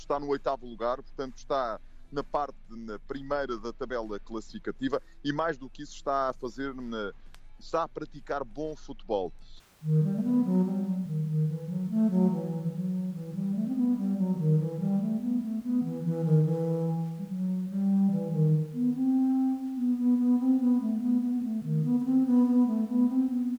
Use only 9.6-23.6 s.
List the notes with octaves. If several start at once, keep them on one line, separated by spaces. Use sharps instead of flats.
D#3
G3
A3
B3
F#3
G3
F#3
D#3
D#3
E3
F#3
A3
F#3
E3
E3
F#3
E3
G3
A3
C4
B3
G3
F#3
E3
D#3
E3
G3
A3
B3
A3
B3
E3
E3
D#3
E3
G3
F#3
G3
E3
D#3
B3
C4
B3
B3
B3
C4
B3
A3
B3
B3
B3
A3
D#3
B3
B3
C4
B3
B3
A3
B3
C4
B3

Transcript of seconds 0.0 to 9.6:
está no oitavo lugar, portanto está na parte na primeira da tabela classificativa e mais do que isso está a fazer, está a praticar bom futebol.